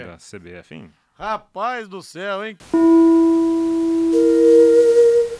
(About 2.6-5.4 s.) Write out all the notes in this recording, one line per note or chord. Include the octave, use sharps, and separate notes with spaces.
E4
A#4